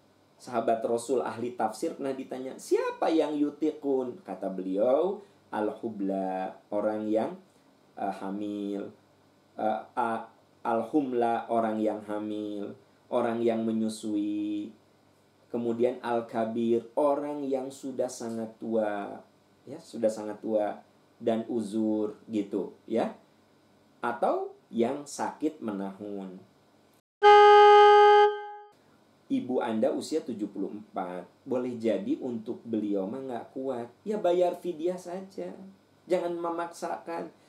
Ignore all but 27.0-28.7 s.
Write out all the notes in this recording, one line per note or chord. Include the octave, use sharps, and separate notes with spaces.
G#4 G6